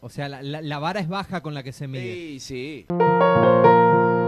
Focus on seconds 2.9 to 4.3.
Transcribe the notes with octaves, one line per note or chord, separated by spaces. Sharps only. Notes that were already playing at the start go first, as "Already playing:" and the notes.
Already playing: F3
A#4
F3
C#5
A#2
C5
F3 A#4
F3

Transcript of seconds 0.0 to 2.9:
O sea, la, la- la vara es baja con la que se mide. Sí, sí.